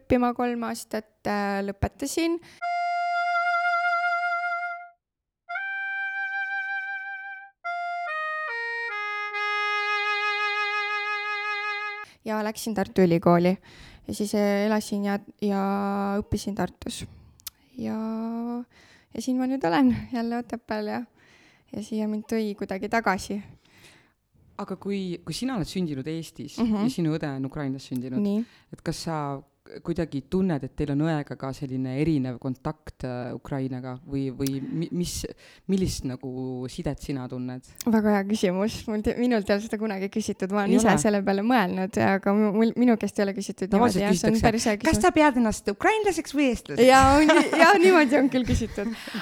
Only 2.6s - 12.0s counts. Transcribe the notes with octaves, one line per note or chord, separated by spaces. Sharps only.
F5
F5
G5
F5
D#5
A#4
G#4
G#4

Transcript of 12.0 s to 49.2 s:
ja läksin Tartu Ülikooli ja siis äh, elasin ja, ja õppisin Tartus. ja, ja siin ma nüüd olen jälle Otepääl ja, ja siia mind tõi kuidagi tagasi. aga kui, kui sina oled sündinud Eestis mm. -hmm. ja sinu õde on Ukrainas sündinud, et kas sa kuidagi tunned, et teil on õega ka selline erinev kontakt äh, Ukrainaga või, või mi- mis, millist nagu sidet sina tunned? väga hea küsimus, mul, minult ei ole seda kunagi küsitud, ma olen Ei ise ole? selle peale mõelnud, aga mul, minu käest ei ole küsitud niimoodi Tavaliselt jah, see on päris hea küsimus. sa pead ennast ukrainlaseks või eestlaseks? ja on, ja niimoodi on küll küsitud,